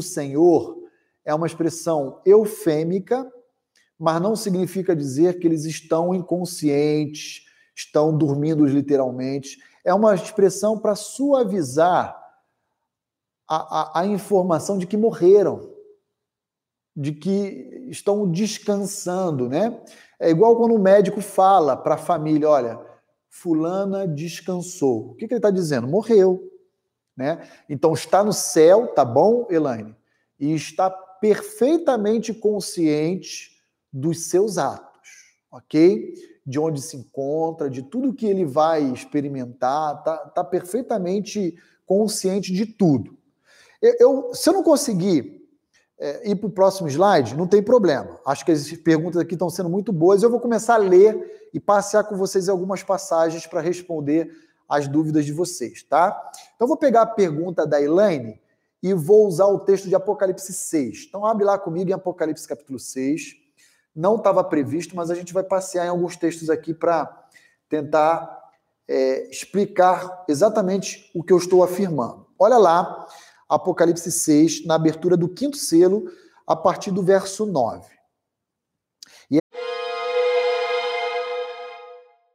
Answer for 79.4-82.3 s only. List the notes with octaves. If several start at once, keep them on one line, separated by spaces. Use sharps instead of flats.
A#4 B4 F5 G#5 C6 D#6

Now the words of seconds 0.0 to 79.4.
Senhor é uma expressão eufêmica mas não significa dizer que eles estão inconscientes, estão dormindo literalmente. É uma expressão para suavizar a, a, a, informação de que morreram, de que estão descansando, né? É igual quando o médico fala para a família: olha, Fulana descansou. O que, que ele está dizendo? Morreu. Né? Então está no céu, tá bom, Elaine? E está perfeitamente consciente dos seus atos, ok? De onde se encontra, de tudo que ele vai experimentar, tá, tá perfeitamente consciente de tudo. Eu, eu se eu não conseguir é, ir para o próximo slide, não tem problema. Acho que as perguntas aqui estão sendo muito boas. Eu vou começar a ler e passear com vocês algumas passagens para responder as dúvidas de vocês, tá? Então, vou pegar a pergunta da Elaine e vou usar o texto de Apocalipse 6. Então, abre lá comigo em Apocalipse capítulo 6 não estava previsto, mas a gente vai passear em alguns textos aqui para tentar é, explicar exatamente o que eu estou afirmando. Olha lá, Apocalipse 6, na abertura do quinto selo, a partir do verso 9. E